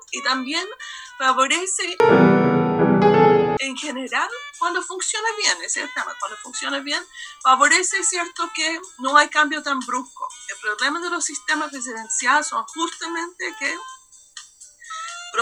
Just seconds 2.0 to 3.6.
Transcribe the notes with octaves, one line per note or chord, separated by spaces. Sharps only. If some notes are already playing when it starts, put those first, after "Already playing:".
Already playing: C#3 A4 A#4
E3 G3 B3
C#3
E3 G3 B3
G#4
C#3 A4